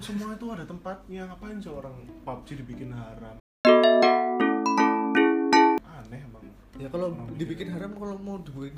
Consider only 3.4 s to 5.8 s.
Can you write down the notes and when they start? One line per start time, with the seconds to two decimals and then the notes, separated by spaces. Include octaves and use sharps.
3.65 B3 F#4 A4 D#5
3.84 E5
4.02 B3 F#4 A4 F#5
4.40 A3 C#4 E4 A4
4.66 B5
4.78 A3 C#4 E4 A4 A5
5.15 C#4 E4 G#4
5.53 C#4 E4 G#4 A5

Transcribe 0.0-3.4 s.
semua itu ada tempatnya. Ngapain sih orang PUBG dibikin haram?